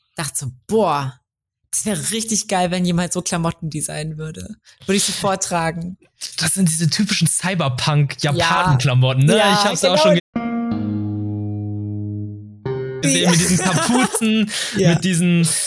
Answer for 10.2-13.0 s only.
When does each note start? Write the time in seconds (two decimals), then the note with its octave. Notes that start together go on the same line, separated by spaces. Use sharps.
10.36 A#3
10.71 G#2
12.65 C3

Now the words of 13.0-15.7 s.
gesehen mit diesen Kapuzen, Ja. mit diesen